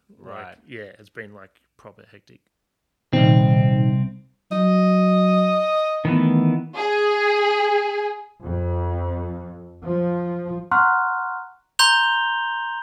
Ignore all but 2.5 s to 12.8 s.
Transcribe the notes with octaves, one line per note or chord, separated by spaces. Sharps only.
C2 A#2 D#3 C4 D#4
F#3 D#5
D#3 E3 A3 B3
G#4
F2
F3
F#5 A#5 C6 C#6 F6 F#6
A#5 C6 G6 F7 G7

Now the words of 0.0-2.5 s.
Right. Like, yeah, it's been like proper hectic.